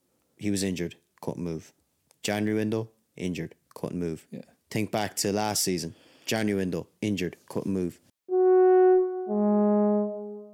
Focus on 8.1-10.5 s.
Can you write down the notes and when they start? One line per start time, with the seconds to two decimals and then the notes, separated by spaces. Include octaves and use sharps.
8.31 F#4
9.29 G#3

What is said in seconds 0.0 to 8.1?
he was injured, couldn't move. January window, injured, couldn't move. Yeah. Think back to last season. January window, injured, couldn't move.